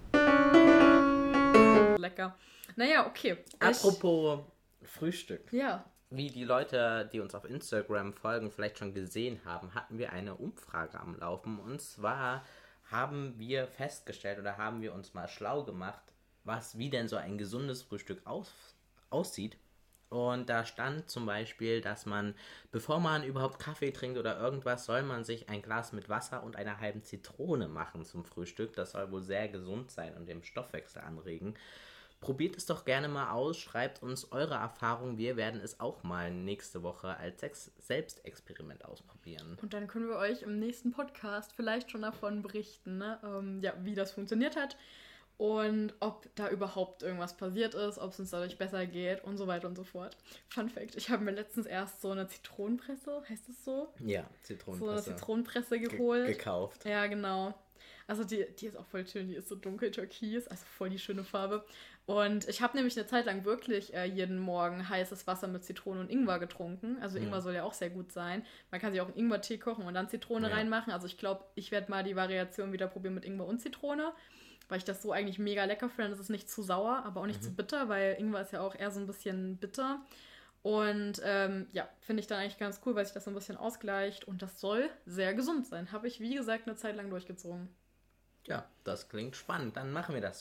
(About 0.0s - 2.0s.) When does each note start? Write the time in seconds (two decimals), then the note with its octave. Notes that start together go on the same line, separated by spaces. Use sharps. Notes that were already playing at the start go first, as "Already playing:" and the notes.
0.14 D4
0.27 C#4
0.54 E4
0.67 D4
0.80 C#4
1.34 C#4
1.54 A3
1.74 G#3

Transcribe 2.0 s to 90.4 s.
lecker. Naja, okay. Ich- Apropos Frühstück. Ja. Wie die Leute, die uns auf Instagram folgen, vielleicht schon gesehen haben, hatten wir eine Umfrage am Laufen. Und zwar haben wir festgestellt oder haben wir uns mal schlau gemacht, was wie denn so ein gesundes Frühstück aus, aussieht. Und da stand zum Beispiel, dass man, bevor man überhaupt Kaffee trinkt oder irgendwas, soll man sich ein Glas mit Wasser und einer halben Zitrone machen zum Frühstück. Das soll wohl sehr gesund sein und den Stoffwechsel anregen. Probiert es doch gerne mal aus, schreibt uns eure Erfahrungen. Wir werden es auch mal nächste Woche als Sex Selbstexperiment ausprobieren. Und dann können wir euch im nächsten Podcast vielleicht schon davon berichten, ne? ähm, ja, wie das funktioniert hat und ob da überhaupt irgendwas passiert ist, ob es uns dadurch besser geht und so weiter und so fort. Fun Fact: Ich habe mir letztens erst so eine Zitronenpresse, heißt es so? Ja, So eine Zitronenpresse. Zitronenpresse ge- geholt. gekauft. Ja, genau. Also die, die ist auch voll schön, die ist so dunkel türkis, also voll die schöne Farbe. Und ich habe nämlich eine Zeit lang wirklich äh, jeden Morgen heißes Wasser mit Zitrone und Ingwer getrunken. Also Ingwer soll ja auch sehr gut sein. Man kann sich auch einen Ingwer-Tee kochen und dann Zitrone ja. reinmachen. Also ich glaube, ich werde mal die Variation wieder probieren mit Ingwer und Zitrone, weil ich das so eigentlich mega lecker finde. Das ist nicht zu sauer, aber auch nicht mhm. zu bitter, weil Ingwer ist ja auch eher so ein bisschen bitter. Und ähm, ja, finde ich dann eigentlich ganz cool, weil sich das so ein bisschen ausgleicht. Und das soll sehr gesund sein. Habe ich, wie gesagt, eine Zeit lang durchgezogen. Ja, das klingt spannend. Dann machen wir das